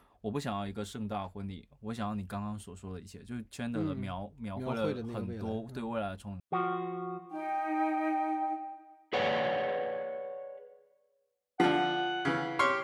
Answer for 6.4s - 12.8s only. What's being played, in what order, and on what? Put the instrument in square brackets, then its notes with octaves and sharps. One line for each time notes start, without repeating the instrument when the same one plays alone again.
[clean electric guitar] F3 F#4
[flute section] D#4 G5
[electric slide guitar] G#4 B4 C#5 D5 F#5
[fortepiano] D3 F3 [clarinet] F#5
[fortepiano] C#3 E3
[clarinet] G4 [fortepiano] C#5 C6 F6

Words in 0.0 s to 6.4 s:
我不想要一个盛大婚礼，我想要你刚刚所说的一切，就是 Chandler 嗯描、描描绘了很多对未来的憧憬。